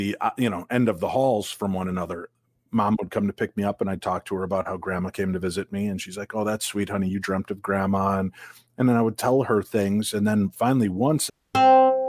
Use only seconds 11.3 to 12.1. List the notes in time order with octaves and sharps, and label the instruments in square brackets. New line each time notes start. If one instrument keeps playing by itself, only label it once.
[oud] C4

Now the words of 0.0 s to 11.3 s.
the uh, you know end of the halls from one another. Mom would come to pick me up, and I'd talk to her about how Grandma came to visit me, and she's like, "Oh, that's sweet, honey. You dreamt of Grandma," and and then I would tell her things, and then finally once